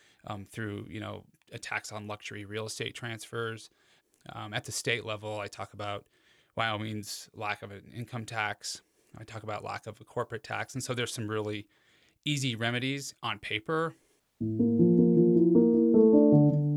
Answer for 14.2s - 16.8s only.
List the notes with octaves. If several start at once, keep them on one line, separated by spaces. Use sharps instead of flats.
A2
A#3
F3
A#3
F3
E4
A#3
E4
A3
D4
D3
D3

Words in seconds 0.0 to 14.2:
um, through you know a tax on luxury real estate transfers. Um, at the state level, I talk about Wyoming's lack of an income tax. I talk about lack of a corporate tax, and so there's some really easy remedies on paper,